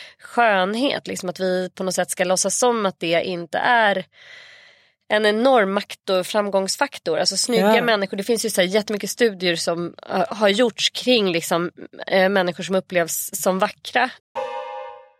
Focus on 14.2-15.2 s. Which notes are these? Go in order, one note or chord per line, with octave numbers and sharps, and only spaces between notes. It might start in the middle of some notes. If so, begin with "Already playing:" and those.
B4 C5 D5 G#5 A#5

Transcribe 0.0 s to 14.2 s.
skönhet. Liksom att vi på något sätt ska låtsas som att det inte är en enorm makt och framgångsfaktor. Alltså snygga Ja. människor. Det finns ju så här jättemycket studier som eh, har gjorts kring liksom, eh, människor som upplevs som vackra